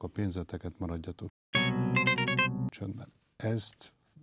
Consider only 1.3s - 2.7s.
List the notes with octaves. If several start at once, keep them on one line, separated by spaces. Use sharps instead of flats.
C2 B2 F#3 C#5
C5
C5
A#4
C#5
C5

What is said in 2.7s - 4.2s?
csöndben. Ezt